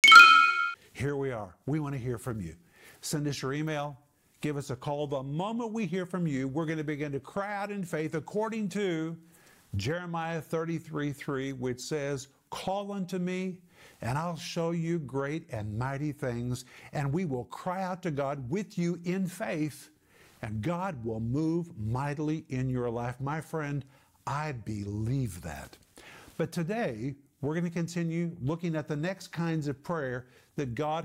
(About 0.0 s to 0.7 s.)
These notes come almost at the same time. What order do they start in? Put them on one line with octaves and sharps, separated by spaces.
C#7 G7 E6 F6 D#7